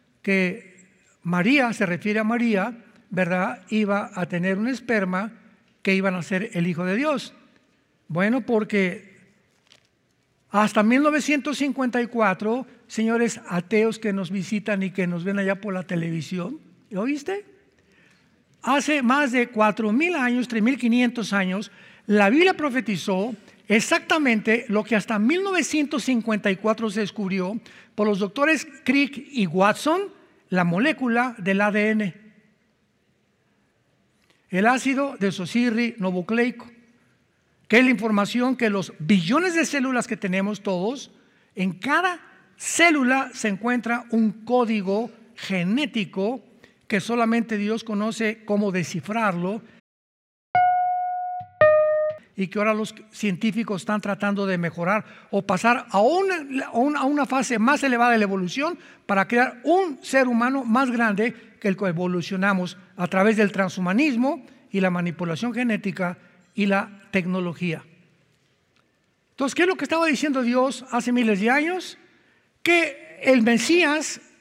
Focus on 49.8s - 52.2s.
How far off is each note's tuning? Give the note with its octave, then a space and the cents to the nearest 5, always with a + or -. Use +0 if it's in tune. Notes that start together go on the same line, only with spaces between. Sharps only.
F#5 -35
D#5 -25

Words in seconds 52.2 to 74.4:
y que ahora los científicos están tratando de mejorar o pasar a una, a una, fase más elevada de la evolución para crear un ser humano más grande que el que evolucionamos a través del transhumanismo y la manipulación genética y la tecnología. Entonces, ¿qué es lo que estaba diciendo Dios hace miles de años? Que el Mesías